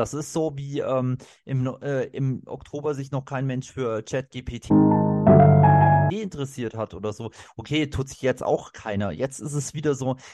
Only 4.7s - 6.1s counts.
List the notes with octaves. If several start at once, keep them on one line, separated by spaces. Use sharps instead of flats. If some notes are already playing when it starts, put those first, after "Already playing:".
Already playing: G#2 D#3 G#3 C4 D#4 A5
A5
G2 D3 F#3 E5
F5
G#5
G#5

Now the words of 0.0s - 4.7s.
Das ist so, wie ähm, im, äh, im Oktober sich noch kein Mensch für ChatGPT